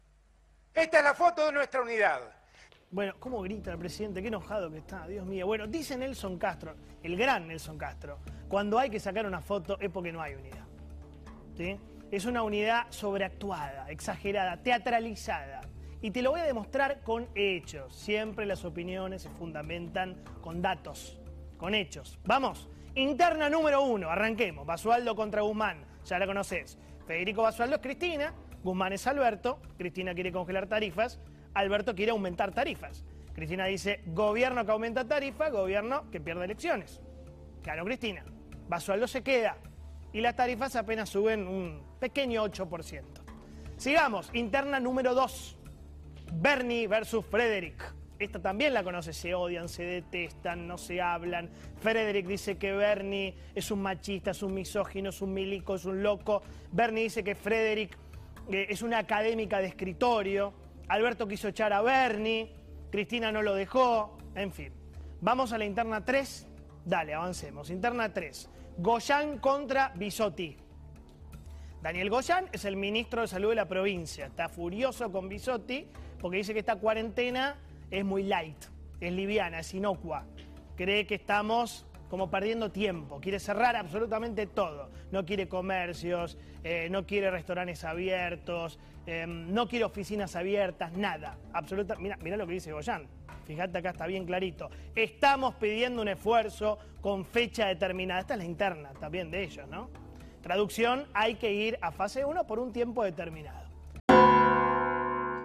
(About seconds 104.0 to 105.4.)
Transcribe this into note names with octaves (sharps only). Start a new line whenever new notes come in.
D2 B3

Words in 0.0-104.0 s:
Esta es la foto de nuestra unidad. Bueno, ¿cómo grita el presidente? Qué enojado que está, Dios mío. Bueno, dice Nelson Castro, el gran Nelson Castro, cuando hay que sacar una foto es porque no hay unidad. ¿Sí? Es una unidad sobreactuada, exagerada, teatralizada. Y te lo voy a demostrar con hechos. Siempre las opiniones se fundamentan con datos, con hechos. Vamos, interna número uno, arranquemos. Basualdo contra Guzmán, ya la conoces. Federico Basualdo es Cristina, Guzmán es Alberto, Cristina quiere congelar tarifas, Alberto quiere aumentar tarifas. Cristina dice, gobierno que aumenta tarifas, gobierno que pierde elecciones. Claro, Cristina. Basualdo se queda y las tarifas apenas suben un pequeño 8%. Sigamos, interna número 2. Bernie versus Frederick. Esta también la conoce, se odian, se detestan, no se hablan. Frederick dice que Bernie es un machista, es un misógino, es un milico, es un loco. Bernie dice que Frederick es una académica de escritorio. Alberto quiso echar a Bernie, Cristina no lo dejó, en fin. Vamos a la interna 3. Dale, avancemos. Interna 3. Goyán contra Bisotti. Daniel Goyán es el ministro de Salud de la provincia. Está furioso con Bisotti porque dice que esta cuarentena es muy light, es liviana, es inocua. Cree que estamos como perdiendo tiempo, quiere cerrar absolutamente todo. No quiere comercios, eh, no quiere restaurantes abiertos, eh, no quiere oficinas abiertas, nada. Absoluta, mira, mira lo que dice Goyán. Fíjate acá está bien clarito. Estamos pidiendo un esfuerzo con fecha determinada. Esta es la interna también de ellos, ¿no? Traducción, hay que ir a fase 1 por un tiempo determinado.